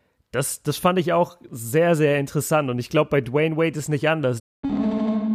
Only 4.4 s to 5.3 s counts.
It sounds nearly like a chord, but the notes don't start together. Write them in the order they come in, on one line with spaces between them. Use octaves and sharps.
C#4 G#3 C4 A3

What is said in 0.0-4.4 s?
Das, das fand ich auch sehr, sehr interessant. Und ich glaube, bei Dwayne Wade ist nicht anders.